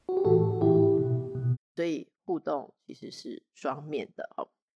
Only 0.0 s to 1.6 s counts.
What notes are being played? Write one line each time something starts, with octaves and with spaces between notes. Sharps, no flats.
F#4
G4
A2 E3 F#4 A4
A2 E3 E4 G4
B2
B2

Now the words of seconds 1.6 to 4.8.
所以互动其实是双面的哦。